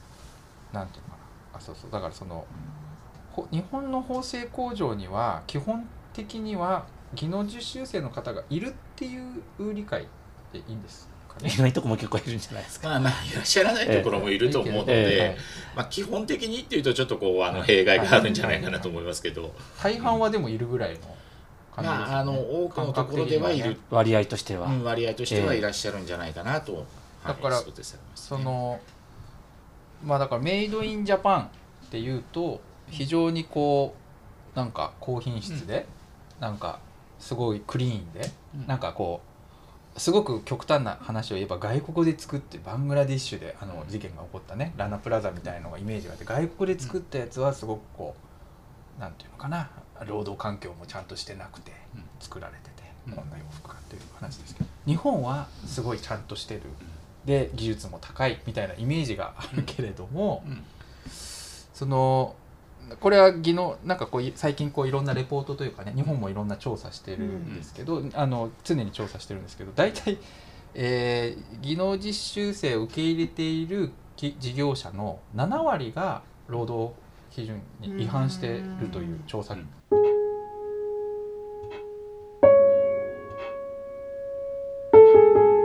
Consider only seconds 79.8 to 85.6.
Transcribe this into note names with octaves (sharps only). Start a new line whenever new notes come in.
G#4
C#5
A4
G#4
G#4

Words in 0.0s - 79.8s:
うなんていうのかな。あそうそう。だからそのほ日本の縫製工場には基本的には技能実習生の方がいるっていう理解でいいんですいないとこも結構いるんじゃないですか。まあまあいらっしゃらないところもいると思うので、まあ、基本的にっていうとちょっとこうあの弊害があるんじゃないかなと思いますけど、大半はでもいるぐらいの感じですよね、まああの多くのところではいる、割合としては、うん割合としてはいらっしゃるんじゃないかなと、はいだからそのまあだからメイドインジャパンっていうと非常にこうなんか高品質で、なんかすごいクリーンで、うん。なんかこうすごく極端な話を言えば外国で作ってバングラディッシュであの事件が起こったねラナプラザみたいのがイメージがあって外国で作ったやつはすごくこうなんていうのかな労働環境もちゃんとしてなくてうん。作られてて、うん。こんな洋服かっていう話ですけど日本はすごいちゃんとしてる。で技術も高いみたいなイメージがあるけれども、そのこれは技能なんかこう最近こういろんなレポートというかね日本もいろんな調査してるんですけど、あの常に調査してるんですけど大体、えー、技能実習生を受け入れている事業者の7割が労働 基準に違反しているという調査が